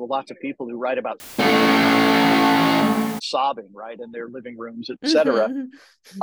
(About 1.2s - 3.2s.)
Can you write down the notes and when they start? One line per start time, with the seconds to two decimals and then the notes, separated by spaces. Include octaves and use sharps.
1.39 A3 C#4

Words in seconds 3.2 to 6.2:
sobbing, right, in their living rooms, etc. Mhm.